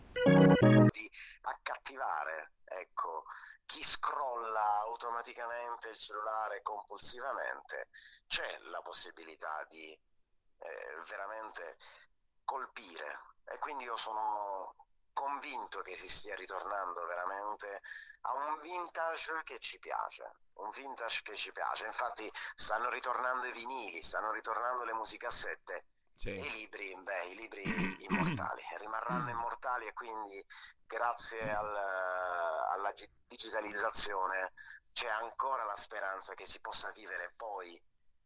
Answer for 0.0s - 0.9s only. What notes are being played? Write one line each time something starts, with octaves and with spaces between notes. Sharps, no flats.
B4
D#3 F#3 C#4 C#5
B4
B4
B2 G#3 D#4 C#5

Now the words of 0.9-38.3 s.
di accattivare. Ecco, chi scrolla automaticamente il cellulare compulsivamente, c'è la possibilità di eh, veramente colpire. E quindi io sono convinto che si stia ritornando veramente a un vintage che ci piace, un vintage che ci piace. Infatti stanno ritornando i vinili, stanno ritornando le musicassette sì. I libri, beh, i libri immortali, rimarranno immortali e quindi grazie al, alla digitalizzazione c'è ancora la speranza che si possa vivere poi